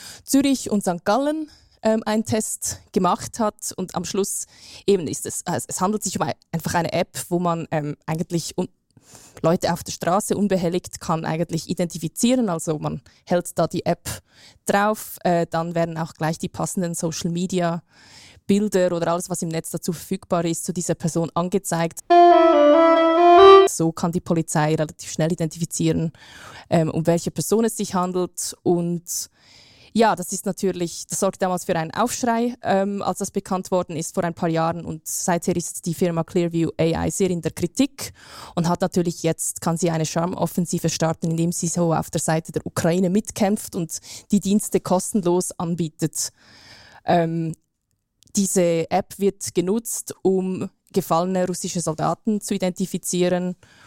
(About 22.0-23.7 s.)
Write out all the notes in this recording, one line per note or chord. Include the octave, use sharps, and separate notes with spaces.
F4
E4
D4
E4
E4
F4
G4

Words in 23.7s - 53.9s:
So kann die Polizei relativ schnell identifizieren, ähm, um welche Person es sich handelt und ja, das ist natürlich, das sorgt damals für einen Aufschrei, ähm, als das bekannt worden ist vor ein paar Jahren. Und seither ist die Firma Clearview AI sehr in der Kritik und hat natürlich jetzt, kann sie eine Charmoffensive starten, indem sie so auf der Seite der Ukraine mitkämpft und die Dienste kostenlos anbietet. Ähm, diese App wird genutzt, um gefallene russische Soldaten zu identifizieren